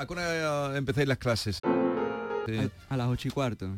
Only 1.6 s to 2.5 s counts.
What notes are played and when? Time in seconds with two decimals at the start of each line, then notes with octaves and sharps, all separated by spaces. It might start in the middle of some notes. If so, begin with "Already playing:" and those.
1.63 A#2 F3 A3 C4 A4 B4
1.97 G#4 A#4
2.30 G#4 A#4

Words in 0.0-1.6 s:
qué hora empezáis las clases?